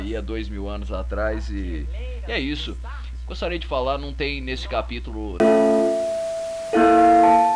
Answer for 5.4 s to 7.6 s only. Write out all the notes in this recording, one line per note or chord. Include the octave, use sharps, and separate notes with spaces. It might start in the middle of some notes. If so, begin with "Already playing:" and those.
Already playing: A3 C#4 F4 A4 E5
A#3 E4 A4 F5
F5
A5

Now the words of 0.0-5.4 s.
aí há dois mil anos atrás e, e é isso. Gostaria de falar, não tem nesse capítulo